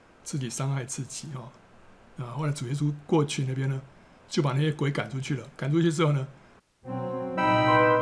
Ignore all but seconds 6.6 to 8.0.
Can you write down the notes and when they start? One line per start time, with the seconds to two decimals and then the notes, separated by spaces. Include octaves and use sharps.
6.82 B2 F#3 C4
7.37 C2 A#2 D#4 G5 B5 E6
7.67 B4 C6